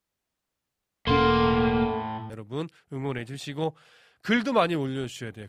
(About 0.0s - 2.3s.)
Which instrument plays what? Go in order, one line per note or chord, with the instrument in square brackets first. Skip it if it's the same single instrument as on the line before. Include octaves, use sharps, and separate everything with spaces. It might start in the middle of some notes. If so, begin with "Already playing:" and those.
[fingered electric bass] E1 C#4 [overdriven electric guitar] A2 C6 [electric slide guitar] A#3 [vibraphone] A4 F#5